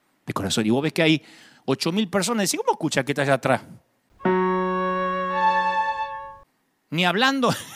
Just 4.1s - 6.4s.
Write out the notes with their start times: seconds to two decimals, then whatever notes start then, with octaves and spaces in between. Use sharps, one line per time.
4.25 F#3 C#5
5.33 A5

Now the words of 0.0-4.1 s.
de corazón. Y vos ves que hay ocho mil personas. ¿Y cómo escucha que está allá atrás?